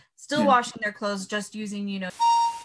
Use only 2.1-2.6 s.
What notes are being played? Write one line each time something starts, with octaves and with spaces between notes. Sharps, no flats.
A#5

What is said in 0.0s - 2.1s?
still yeah. washing their clothes just using, you know,